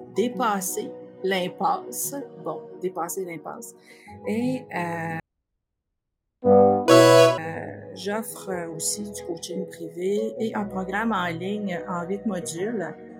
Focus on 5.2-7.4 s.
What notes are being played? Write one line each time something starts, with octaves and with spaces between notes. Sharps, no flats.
G2 B3
B2 E4 B4 C#5 E5